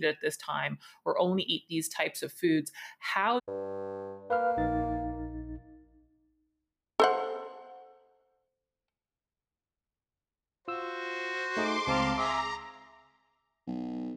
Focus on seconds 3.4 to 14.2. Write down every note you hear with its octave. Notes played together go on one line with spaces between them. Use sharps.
G2
A#3 B4 F5 F6
A#1 D#4 A6
A4 C5 F#5
F4 F#4 C5 E6
A3 D#4 G#4 C6 D6
C#2 C4 C5 F5 A5 A#5
G#4 E5 A#5 D6
B1